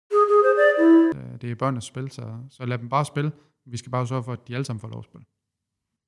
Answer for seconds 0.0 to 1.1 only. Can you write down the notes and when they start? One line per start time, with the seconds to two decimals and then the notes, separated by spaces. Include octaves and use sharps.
0.12 G#4
0.28 G#4
0.43 C5
0.57 D5
0.78 E4